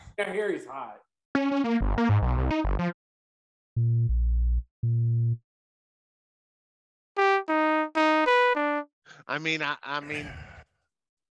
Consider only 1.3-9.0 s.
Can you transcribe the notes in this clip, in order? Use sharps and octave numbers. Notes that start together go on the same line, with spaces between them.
C#4
C#4
A#3
G1
A#3
G#2
B1
C2
D#4
G1
F3
A#2
A#1
A#2
G4
D#4
D#4
B4
D4